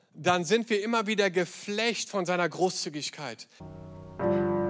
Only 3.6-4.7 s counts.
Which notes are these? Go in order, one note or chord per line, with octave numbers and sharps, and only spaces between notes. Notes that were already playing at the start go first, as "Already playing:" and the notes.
Already playing: F#2 D#3
G2 D3 F3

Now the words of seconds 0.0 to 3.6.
dann sind wir immer wieder geflecht von seiner Großzügigkeit.